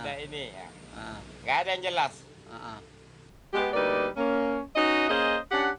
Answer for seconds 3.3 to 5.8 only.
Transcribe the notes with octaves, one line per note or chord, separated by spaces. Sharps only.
G#3 B3 G4
D2 G3 A#3 D#4 B4 D5
A#3 C#4
C#4 D#4 F#4 B4 D#5
A#3 C#4 G#4 C5 D#5
C#4 D4 G4 F#5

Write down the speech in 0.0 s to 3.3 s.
ada ini ya Ah, ada yang jelas ah, ah.